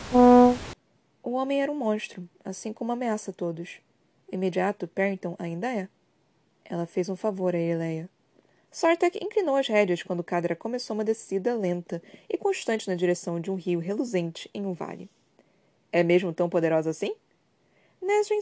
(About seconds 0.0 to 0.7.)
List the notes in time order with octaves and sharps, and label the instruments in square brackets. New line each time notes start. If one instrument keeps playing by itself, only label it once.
[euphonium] B3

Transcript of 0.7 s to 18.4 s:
O homem era um monstro, assim como ameaça a todos. Imediato, Perrington ainda é. Ela fez um favor a Eleia. Sartek inclinou as rédeas quando Cadra começou uma descida lenta e constante na direção de um rio reluzente em um vale. É mesmo tão poderosa assim? Nesrin